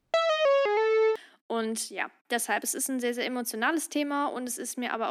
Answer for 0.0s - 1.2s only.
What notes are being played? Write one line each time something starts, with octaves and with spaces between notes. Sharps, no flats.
E5
D#5
C#5
G#4
A4